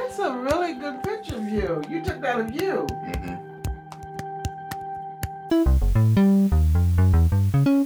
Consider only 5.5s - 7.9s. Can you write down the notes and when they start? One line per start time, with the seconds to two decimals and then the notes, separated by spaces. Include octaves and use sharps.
5.51 E4
5.66 C2
5.82 F#1
5.95 A2
6.17 G3
6.52 D#2
6.75 F2
6.98 F#2
7.13 E2
7.32 G2
7.54 C#3
7.66 C#4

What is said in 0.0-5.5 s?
That's a really good picture of you. You took that of you. Mm-hmm.